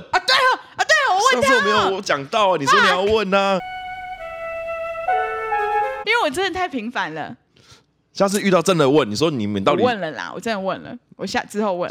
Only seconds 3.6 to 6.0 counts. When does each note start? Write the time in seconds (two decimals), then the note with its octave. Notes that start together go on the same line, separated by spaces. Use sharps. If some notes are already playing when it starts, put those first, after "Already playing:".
Already playing: F#5
4.19 E5
5.08 A4 C5 F#5
5.52 G#5
5.58 G#4
5.71 A4
5.82 C5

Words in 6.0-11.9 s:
因为我真的太平凡了。下次遇到真的问，你说你们到底？我问了啦，我真的问了，我下之后问。